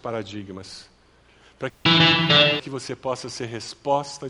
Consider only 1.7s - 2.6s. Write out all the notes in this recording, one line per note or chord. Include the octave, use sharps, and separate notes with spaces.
E3
E3
D3